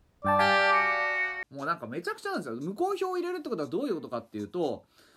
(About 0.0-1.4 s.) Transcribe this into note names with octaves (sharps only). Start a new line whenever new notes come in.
G2 D5 G5 A5
G4 F5 G#5 A5
F#4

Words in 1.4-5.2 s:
もうなんかめちゃくちゃなんですよ。無効票を入れるってことはどういうことかっていうと